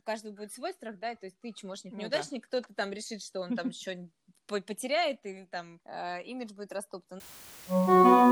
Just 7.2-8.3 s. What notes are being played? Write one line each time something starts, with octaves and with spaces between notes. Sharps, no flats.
F#3
F#4
B3